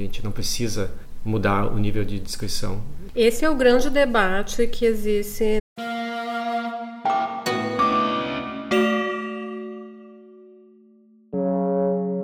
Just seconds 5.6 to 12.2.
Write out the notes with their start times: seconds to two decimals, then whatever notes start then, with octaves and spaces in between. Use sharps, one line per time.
5.78 A#3 F5
7.05 A#3 E4 G5 D6
7.46 A2 B3 F#4
7.79 A3 C#4 D4 E4 D#5 D6
8.71 A3 F#4 D5 D6 E7 F7
11.34 C#3 F#3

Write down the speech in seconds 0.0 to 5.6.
a gente não precisa mudar o nível de descrição? Esse é o grande debate que existe